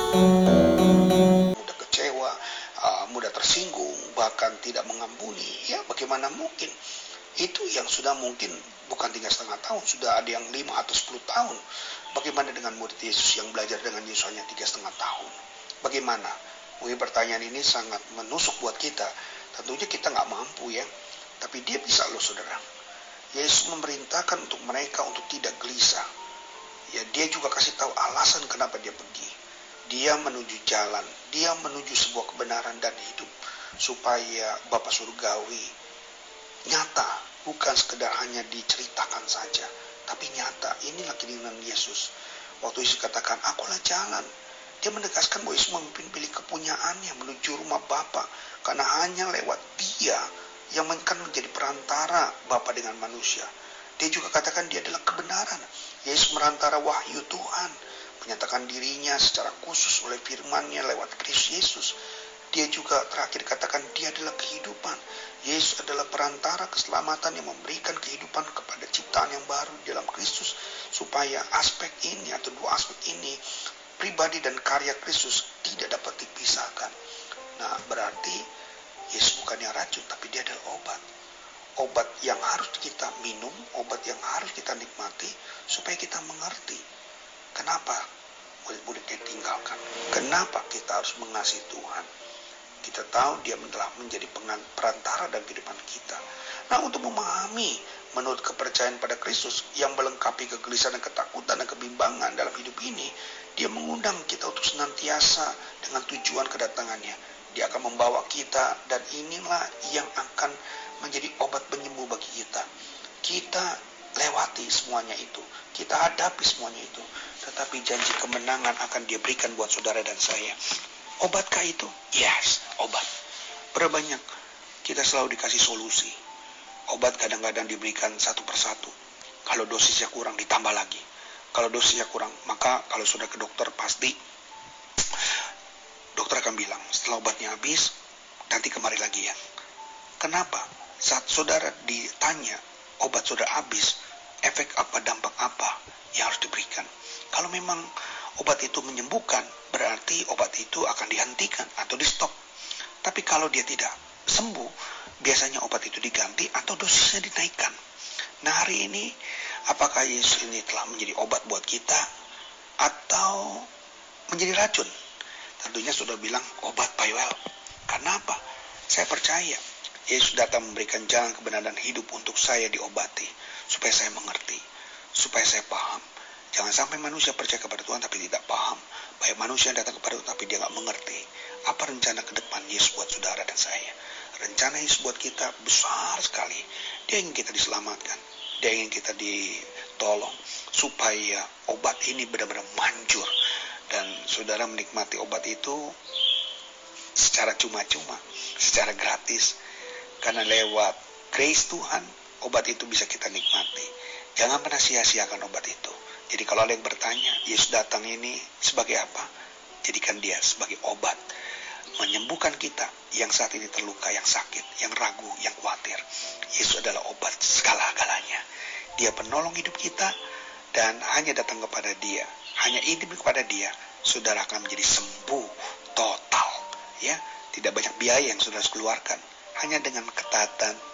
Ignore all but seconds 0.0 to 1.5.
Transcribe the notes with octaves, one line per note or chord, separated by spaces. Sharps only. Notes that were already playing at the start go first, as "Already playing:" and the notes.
Already playing: F#4 A4
F#3
E2
F#3
F#3